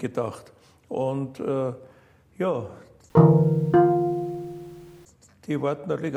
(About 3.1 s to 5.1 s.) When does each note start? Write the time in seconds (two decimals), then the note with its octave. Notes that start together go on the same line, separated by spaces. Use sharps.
3.15 D3 E3 A#4
3.74 F4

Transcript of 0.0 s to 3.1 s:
gedacht. Und äh, ja,